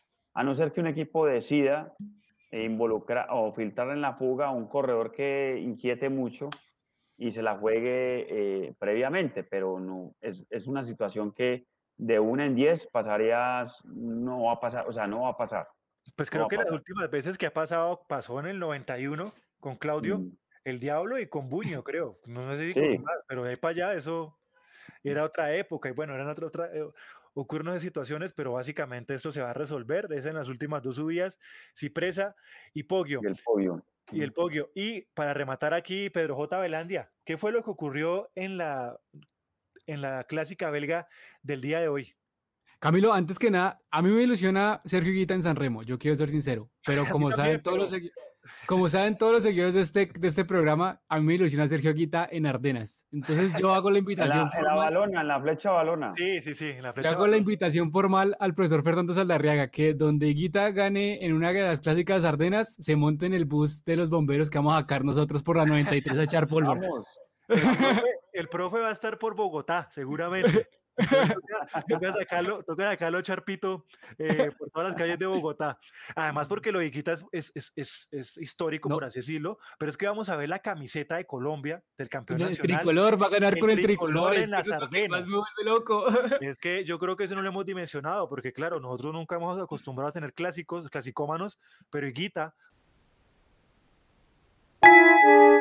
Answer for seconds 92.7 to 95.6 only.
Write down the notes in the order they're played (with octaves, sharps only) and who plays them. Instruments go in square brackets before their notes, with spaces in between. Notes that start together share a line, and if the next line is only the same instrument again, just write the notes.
[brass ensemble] E4 F4 [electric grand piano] G#5 B6
[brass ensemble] D4 G#4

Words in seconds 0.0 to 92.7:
A no ser que un equipo decida involucrar o filtrar en la fuga a un corredor que inquiete mucho y se la juegue eh, previamente, pero no es, es, una situación que de una en diez pasarías, no va a pasar, o sea, no va a pasar. Pues creo no que las últimas veces que ha pasado, pasó en el 91 con Claudio, mm. el Diablo y con Buño, creo. No sé si sí. con más, pero de ahí para allá eso era otra época y bueno, eran otra, otra eh, ocurren situaciones, pero básicamente esto se va a resolver. Es en las últimas dos subidas, Cipresa y Poggio. Y el Poggio. Y el Poggio. Y para rematar aquí, Pedro J. Velandia, ¿qué fue lo que ocurrió en la, en la clásica belga del día de hoy? Camilo, antes que nada, a mí me ilusiona Sergio Guita en San Remo, yo quiero ser sincero, pero como saben, todos los, como saben todos los seguidores de este, de este programa, a mí me ilusiona Sergio Guita en Ardenas. Entonces yo hago la invitación. En la, balona, en la flecha balona. Sí, sí, sí, en la flecha yo hago balona. la invitación formal al profesor Fernando Saldarriaga, que donde Guita gane en una de las clásicas Ardenas, se monte en el bus de los bomberos que vamos a sacar nosotros por la 93 a echar polvo. Vamos. El profe, el profe va a estar por Bogotá, seguramente. toca, toca, sacarlo, toca sacarlo Charpito eh, por todas las calles de Bogotá. Además, porque lo de Iquita es, es, es, es histórico, no. por así decirlo, pero es que vamos a ver la camiseta de Colombia del campeón el nacional. tricolor va a ganar el con el tricolor, en las Ardenas. Me vuelve loco. Es que yo creo que eso no lo hemos dimensionado, porque claro, nosotros nunca hemos acostumbrado a tener clásicos, clasicómanos, pero Higuita